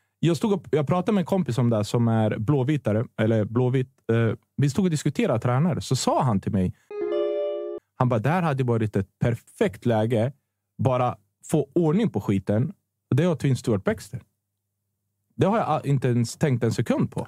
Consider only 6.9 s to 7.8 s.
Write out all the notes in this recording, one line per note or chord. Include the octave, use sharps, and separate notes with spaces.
G#4
F4
D5